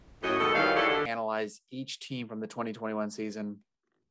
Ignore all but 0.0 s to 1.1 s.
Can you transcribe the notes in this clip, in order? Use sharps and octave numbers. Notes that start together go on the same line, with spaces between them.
F#2 A2 F#4 D#5
B2 D#3 G#3 A4
E2 D#3 F#3 G3 F5
E4 F#4 G4 A4
D3